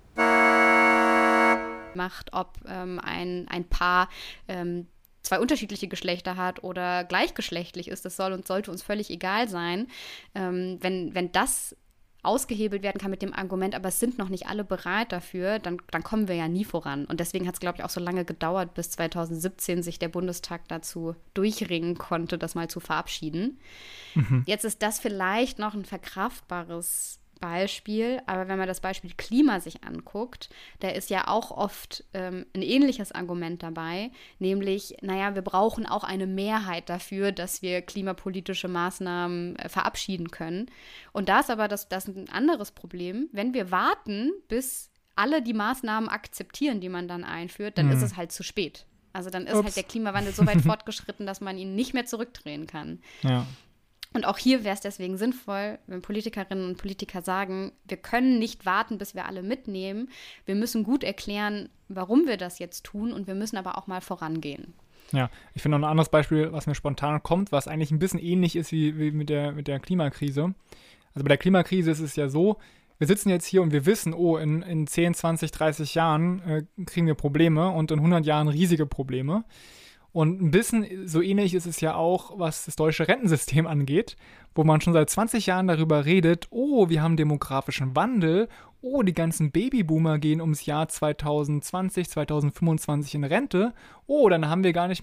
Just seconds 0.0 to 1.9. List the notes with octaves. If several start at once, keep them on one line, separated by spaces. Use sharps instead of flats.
A#3 E4 C#5 F#5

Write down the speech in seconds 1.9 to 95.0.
macht, ob ähm, ein, ein Paar ähm, zwei unterschiedliche Geschlechter hat oder gleichgeschlechtlich ist. Das soll und sollte uns völlig egal sein. Ähm, wenn, wenn das ausgehebelt werden kann mit dem Argument, aber es sind noch nicht alle bereit dafür, dann, dann kommen wir ja nie voran. Und deswegen hat es, glaube ich, auch so lange gedauert, bis 2017 sich der Bundestag dazu durchringen konnte, das mal zu verabschieden. Mhm. Jetzt ist das vielleicht noch ein verkraftbares Beispiel, aber wenn man das Beispiel Klima sich anguckt, da ist ja auch oft ähm, ein ähnliches Argument dabei, nämlich, naja, wir brauchen auch eine Mehrheit dafür, dass wir klimapolitische Maßnahmen äh, verabschieden können. Und da ist aber das, das ein anderes Problem. Wenn wir warten, bis alle die Maßnahmen akzeptieren, die man dann einführt, dann mhm. ist es halt zu spät. Also dann ist halt Ups. halt der Klimawandel so weit fortgeschritten, dass man ihn nicht mehr zurückdrehen kann. Ja. Und auch hier wäre es deswegen sinnvoll, wenn Politikerinnen und Politiker sagen, wir können nicht warten, bis wir alle mitnehmen. Wir müssen gut erklären, warum wir das jetzt tun und wir müssen aber auch mal vorangehen. Ja, ich finde noch ein anderes Beispiel, was mir spontan kommt, was eigentlich ein bisschen ähnlich ist wie, wie mit, der, mit der Klimakrise. Also bei der Klimakrise ist es ja so, wir sitzen jetzt hier und wir wissen, oh, in, in 10, 20, 30 Jahren äh, kriegen wir Probleme und in 100 Jahren riesige Probleme. Und ein bisschen so ähnlich ist es ja auch, was das deutsche Rentensystem angeht, wo man schon seit 20 Jahren darüber redet, oh, wir haben demografischen Wandel, oh, die ganzen Babyboomer gehen ums Jahr 2020, 2025 in Rente, oh, dann haben wir gar nicht